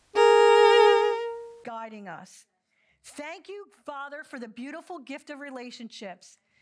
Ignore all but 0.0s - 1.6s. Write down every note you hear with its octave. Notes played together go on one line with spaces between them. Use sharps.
G#4 A#4